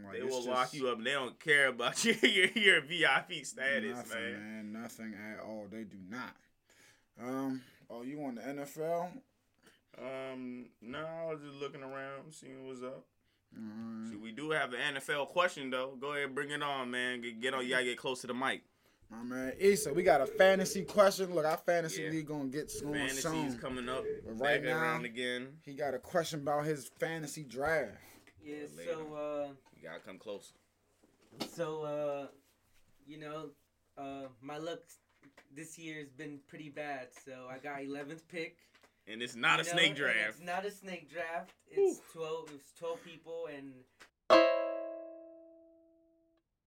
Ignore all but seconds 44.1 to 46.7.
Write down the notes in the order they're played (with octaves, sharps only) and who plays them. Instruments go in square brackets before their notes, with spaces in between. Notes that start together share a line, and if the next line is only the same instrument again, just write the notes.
[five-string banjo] E4 C5 C#5 D#5 E5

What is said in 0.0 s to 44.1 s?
Like They will just lock you up. and They don't care about your your, your VIP status, nothing, man. man. Nothing at all. They do not. Um. Oh, you on the NFL? Um, no, I was just looking around, seeing what's up. Alright. See, we do have an NFL question though. Go ahead, bring it on, man. Get, get on. You gotta get close to the mic. My man, Issa, we got a fantasy question. Look, our fantasy Yeah. league gonna get going Fantasy's soon. coming up. But right back now- again. He got a question about his fantasy draft. Yeah, Later. so uh You gotta come close. so uh you know, uh my luck this year has been pretty bad. So I got 11th pick. And it's not a you know, snake and draft. It's not a snake draft. It's 12 it's 12 people and